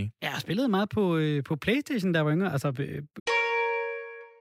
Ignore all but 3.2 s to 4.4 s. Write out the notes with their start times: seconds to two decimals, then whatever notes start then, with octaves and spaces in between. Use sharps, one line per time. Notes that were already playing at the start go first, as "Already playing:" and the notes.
3.27 A#4 C#5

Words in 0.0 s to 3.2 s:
Ja, jeg spillede meget på, øh, på Playstation, der var yngre. Altså